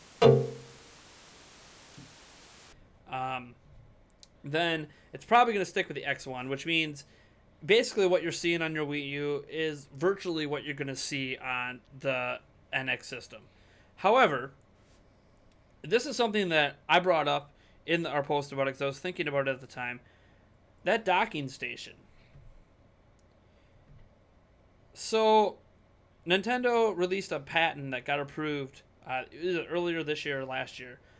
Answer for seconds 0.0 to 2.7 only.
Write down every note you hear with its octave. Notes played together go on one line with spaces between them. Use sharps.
C3 A3 A#3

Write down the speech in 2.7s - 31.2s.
Um, then it's probably going to stick with the X1, which means basically what you're seeing on your Wii U is virtually what you're going to see on the NX system. However, this is something that I brought up in our post about it because I was thinking about it at the time. That docking station. So, Nintendo released a patent that got approved uh, earlier this year or last year